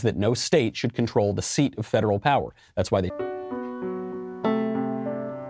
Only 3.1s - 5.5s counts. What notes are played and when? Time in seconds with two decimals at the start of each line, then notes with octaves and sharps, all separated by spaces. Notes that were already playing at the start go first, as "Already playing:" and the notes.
Already playing: D4
3.19 F#4
3.51 B3
3.82 F#3
4.12 F#3
4.44 C3 A3
4.75 C3
5.06 D4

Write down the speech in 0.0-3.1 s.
that no state should control the seat of federal power. That's why they